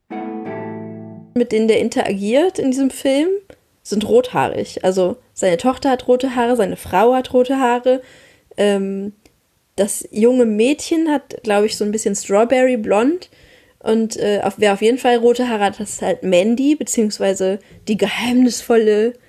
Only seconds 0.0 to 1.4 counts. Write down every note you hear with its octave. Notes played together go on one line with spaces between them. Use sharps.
G#3 A3 B3 E4 A4 F#5
A2 E3 F#3 E4 G4 A4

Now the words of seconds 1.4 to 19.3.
mit denen der interagiert in diesem Film, sind rothaarig. Also seine Tochter hat rote Haare, seine Frau hat rote Haare. Ähm, das junge Mädchen hat, glaube ich, so ein bisschen Strawberry Blond. Und äh, auf, wer auf jeden Fall rote Haare hat, das ist halt Mandy, beziehungsweise die geheimnisvolle